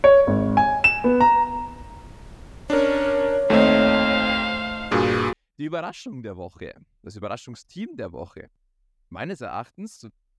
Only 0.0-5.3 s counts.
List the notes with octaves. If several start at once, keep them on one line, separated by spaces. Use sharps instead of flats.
C#5
G#1
G#5
E7
B3
A#5
C#4 D4 A#4 C#5
D#2 A3 C4 D#4 C5 F5
G2 A#2 F#4 G#4